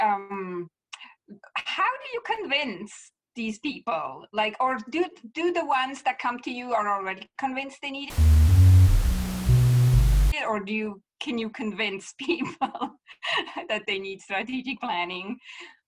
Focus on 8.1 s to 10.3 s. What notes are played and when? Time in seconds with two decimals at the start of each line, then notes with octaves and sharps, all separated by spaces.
8.18 D#2
8.48 F#2
8.87 D1
9.05 B1
9.48 B2
9.93 G1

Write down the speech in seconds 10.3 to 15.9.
it? Or do you can you convince people that they need strategic planning?